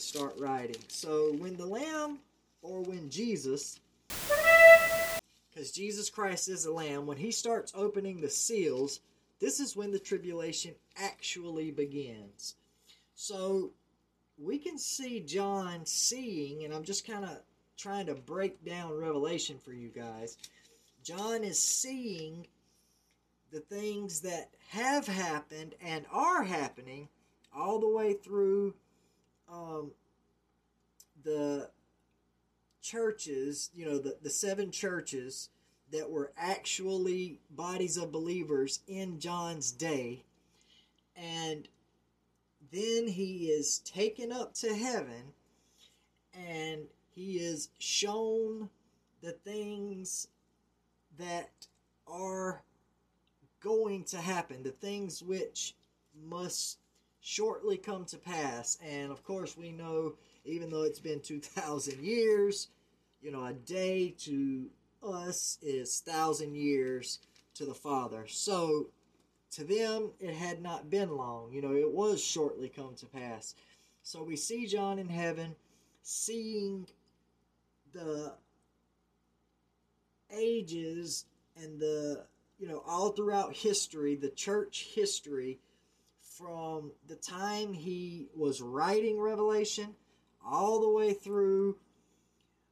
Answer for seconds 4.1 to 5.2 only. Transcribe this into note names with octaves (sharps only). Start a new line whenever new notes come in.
D5
D#5
E5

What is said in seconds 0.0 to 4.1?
start riding. So when the Lamb or when Jesus,